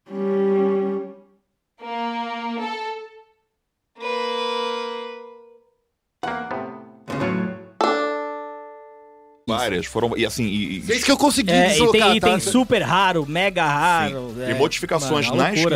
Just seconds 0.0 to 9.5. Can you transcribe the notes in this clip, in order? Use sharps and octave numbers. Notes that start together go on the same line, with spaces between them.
G3 C#4
A#3
A4
A#3 B4
E2 A#3 F#5
A2 C3 B3
D2 A#2 C#3
E2 A2 F#3 F4 C#5
D4 A4